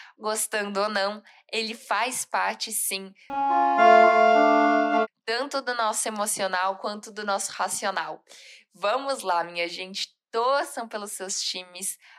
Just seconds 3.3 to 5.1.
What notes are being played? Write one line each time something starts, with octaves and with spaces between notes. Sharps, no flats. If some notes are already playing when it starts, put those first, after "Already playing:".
Already playing: C#4
F4
A3 F5
A3
D4
A3
A3